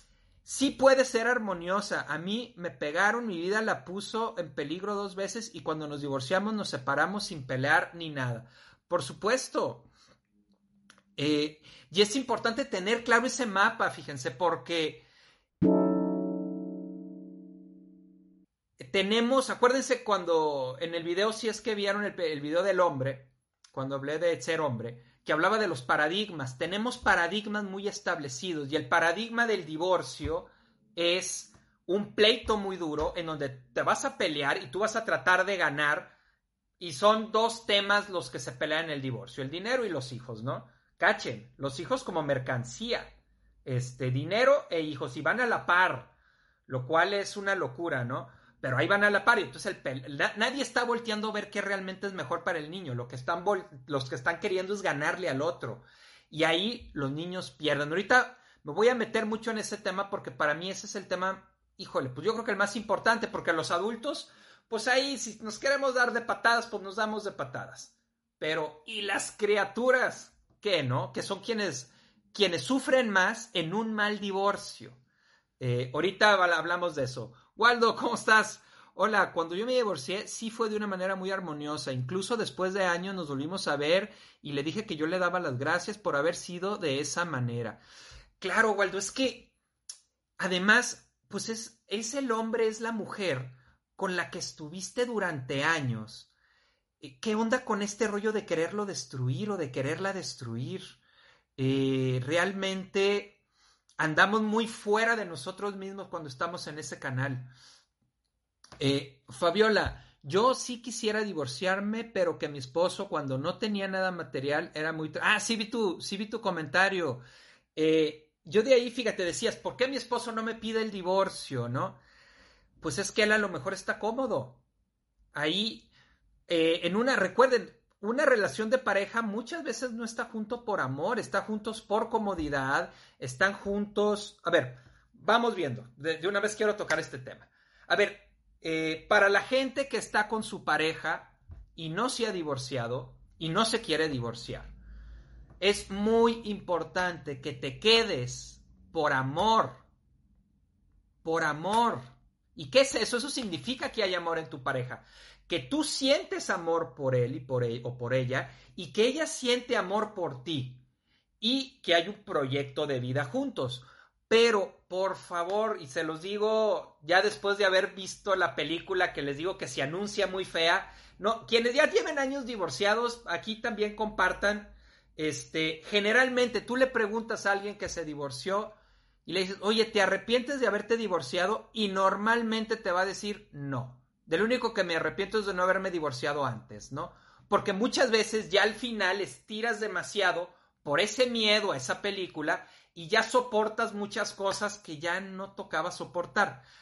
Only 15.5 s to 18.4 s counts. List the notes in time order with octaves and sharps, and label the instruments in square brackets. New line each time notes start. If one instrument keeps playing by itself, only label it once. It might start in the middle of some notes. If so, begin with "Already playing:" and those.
[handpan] F#3 C#4 D#4 E4 A4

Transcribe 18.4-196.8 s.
tenemos, acuérdense cuando en el video, si es que vieron el, el video del hombre, cuando hablé de ser hombre, que hablaba de los paradigmas, tenemos paradigmas muy establecidos y el paradigma del divorcio es un pleito muy duro en donde te vas a pelear y tú vas a tratar de ganar y son dos temas los que se pelean en el divorcio, el dinero y los hijos, ¿no? Cachen, los hijos como mercancía este, dinero e hijos y van a la par, lo cual es una locura, ¿no? Pero ahí van a la par y entonces el nadie está volteando a ver qué realmente es mejor para el niño. Lo que están los que están queriendo es ganarle al otro. Y ahí los niños pierden. Ahorita me voy a meter mucho en ese tema porque para mí ese es el tema, híjole, pues yo creo que el más importante porque los adultos, pues ahí si nos queremos dar de patadas, pues nos damos de patadas. Pero, ¿y las criaturas? ¿Qué, no? Que son quienes quienes sufren más en un mal divorcio. Eh, ahorita hablamos de eso. Waldo, ¿cómo estás? Hola, cuando yo me divorcié sí fue de una manera muy armoniosa. Incluso después de años nos volvimos a ver y le dije que yo le daba las gracias por haber sido de esa manera. Claro, Waldo, es que además, pues es, es el hombre, es la mujer con la que estuviste durante años. Eh, ¿Qué onda con este rollo de quererlo destruir o de quererla destruir? Eh, realmente andamos muy fuera de nosotros mismos cuando estamos en ese canal. Eh, Fabiola, yo sí quisiera divorciarme, pero que mi esposo cuando no tenía nada material era muy... Ah, sí vi tu, sí vi tu comentario. Eh, yo de ahí, fíjate, decías, ¿por qué mi esposo no me pide el divorcio, no? Pues es que él a lo mejor está cómodo. Ahí, en una, recuerden, una relación de pareja muchas veces no está junto por amor, está juntos por comodidad, están juntos. A ver, vamos viendo. De, una vez quiero tocar este tema. A ver, eh, para la gente que está con su pareja y no se ha divorciado y no se quiere divorciar, es muy importante que te quedes por amor. Por amor. ¿Y qué es eso? Eso significa que hay amor en tu pareja que tú sientes amor por él y por él, o por ella y que ella siente amor por ti y que hay un proyecto de vida juntos. Pero, por favor, y se los digo ya después de haber visto la película que les digo que se anuncia muy fea, no, quienes ya tienen años divorciados, aquí también compartan, este, generalmente tú le preguntas a alguien que se divorció y le dices, oye, ¿te arrepientes de haberte divorciado? Y normalmente te va a decir no. Del único que me arrepiento es de no haberme divorciado antes, ¿no? Porque muchas veces ya al final estiras demasiado por ese miedo a esa película y ya soportas muchas cosas que ya no tocaba soportar.